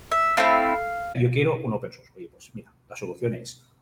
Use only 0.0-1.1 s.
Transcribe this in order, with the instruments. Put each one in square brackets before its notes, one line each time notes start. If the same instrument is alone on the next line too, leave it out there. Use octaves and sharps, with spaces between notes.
[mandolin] E5
A3 C4 E4 F5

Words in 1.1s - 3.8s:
yo quiero un open source. Oye, pues mira, la solución es